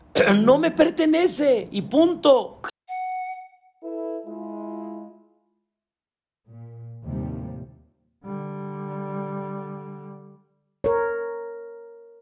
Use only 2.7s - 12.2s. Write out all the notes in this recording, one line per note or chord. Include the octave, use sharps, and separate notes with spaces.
F#5
E4 A4 B4
G#3 E4 F4
A#2
D#2 A2 C3 F3 G3
D3 G3
A#4 C#5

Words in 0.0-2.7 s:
no me pertenece y punto.